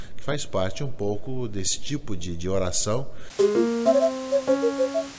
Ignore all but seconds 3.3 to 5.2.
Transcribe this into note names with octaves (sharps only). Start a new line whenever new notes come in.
G#3 G4
A#3 F4
C4 E5
C#5
E5
C#5
C#4 C5
A#4
C5
E5